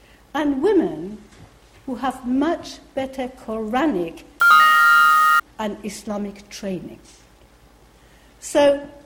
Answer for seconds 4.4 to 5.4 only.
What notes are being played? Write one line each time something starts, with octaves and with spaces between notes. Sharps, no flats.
F6
D#6
A#6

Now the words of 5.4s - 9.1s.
and Islamic training. So,